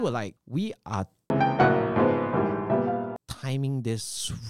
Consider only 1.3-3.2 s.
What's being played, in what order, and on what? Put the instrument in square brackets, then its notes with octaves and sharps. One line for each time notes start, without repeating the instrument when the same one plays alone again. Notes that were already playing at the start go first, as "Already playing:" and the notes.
Already playing: [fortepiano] C#2 C3 E3 G#3
G5
A#1 A2 F#3 A#3 F#5
G#2 F3 G#3 B3
A#1 G#2 E3 G3
A#2 G3 B3 E5
F5